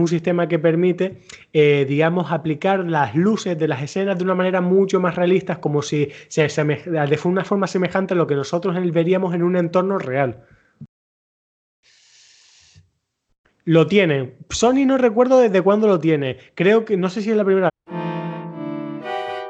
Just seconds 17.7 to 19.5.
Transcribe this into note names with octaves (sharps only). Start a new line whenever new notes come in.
E3 F3 A3 D#4
D3 A3 D4 E4
F#4 G4 B4 D#5 F#5 G5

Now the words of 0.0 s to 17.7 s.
un sistema que permite, eh, digamos, aplicar las luces de las escenas de una manera mucho más realista, como si se de una forma semejante a lo que nosotros veríamos en un entorno real. Lo tienen. Sony no recuerdo desde cuándo lo tiene. Creo que, no sé si es la primera